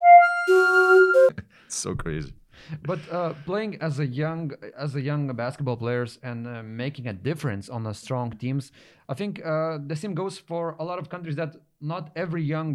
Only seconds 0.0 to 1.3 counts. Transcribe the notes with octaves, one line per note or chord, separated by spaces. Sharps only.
F5
F6
F#4
C5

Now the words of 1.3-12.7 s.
it's so crazy. But uh, playing as a young as a young basketball players and uh, making a difference on the strong teams, I think uh, the same goes for a lot of countries that not every young